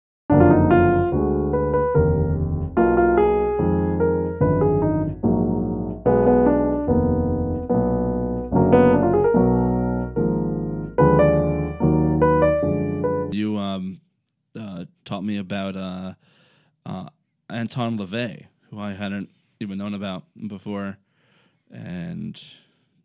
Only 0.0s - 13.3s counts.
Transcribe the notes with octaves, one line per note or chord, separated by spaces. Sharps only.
F#1 F2 D3 F#3 A#3 D4
F4
D#4
F4
D2 D3 G#3 F#4
B4
B4
F1 D#2 D3 A#4
B1 B2 A#3 F4
F4
G#4
F2 D#3 G#3
A#4
G#1 F#2 D3 F3 B4
G#4
D#4
A#1 G#2 F#3 A#3
B1 B2 G#3 B3
B3
D4
F1 D#2 D#3 A#3 B3
B1 A#2 F#3 B3
F#1 F#2 D3 F#3 A#3
B3
D4
F4
G#4
A#4
B1 B2 F#3
G#1 G#2 F3 A#3 A#4
D#2 D3 F3 G#3 B4
D5
D#2 D#3 F#3 A#3
B4
D5
F#2 D3 F3 G#3
B4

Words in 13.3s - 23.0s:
you um, uh, taught me about uh, uh, Anton LaVey, who I hadn't even known about before, and